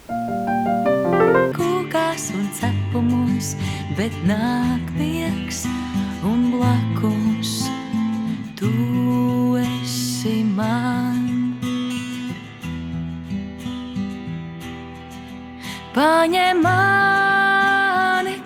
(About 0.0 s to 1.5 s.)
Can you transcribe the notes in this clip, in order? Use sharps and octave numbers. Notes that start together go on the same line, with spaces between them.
A#2 F5
G3 F5
A#2 G5
G3 F5
C3 D5
F3
G4
A4
C3 A#4
C5